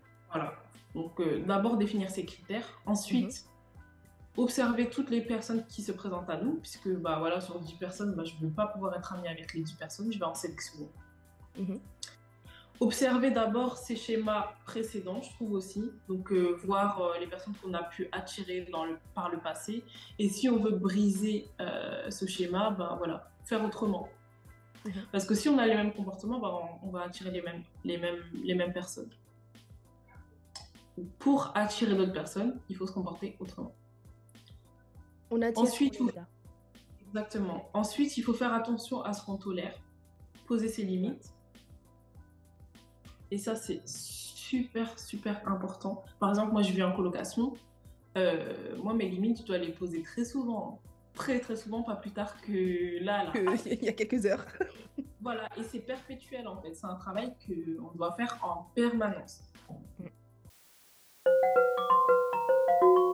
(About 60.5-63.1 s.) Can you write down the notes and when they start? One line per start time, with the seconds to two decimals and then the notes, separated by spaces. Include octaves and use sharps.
61.26 C5
61.43 F#5
61.56 B4
61.77 D6
61.90 C6
62.09 B4
62.33 A#5
62.49 C5
62.68 F5
62.82 F#4
62.96 C#6